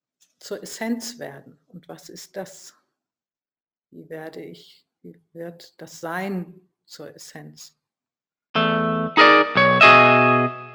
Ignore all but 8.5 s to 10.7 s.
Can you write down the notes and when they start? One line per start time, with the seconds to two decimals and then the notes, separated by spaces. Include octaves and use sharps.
8.55 E2 A3
9.17 D#4 G#4 A#4 B4 D5
9.55 B1 C#5
9.81 B2 F#4 G#4 D#5 E5